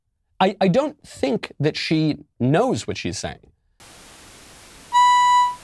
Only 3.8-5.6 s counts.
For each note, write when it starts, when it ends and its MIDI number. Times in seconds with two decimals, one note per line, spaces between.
4.94 5.50 83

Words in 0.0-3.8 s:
I, I don't think that she knows what she's saying.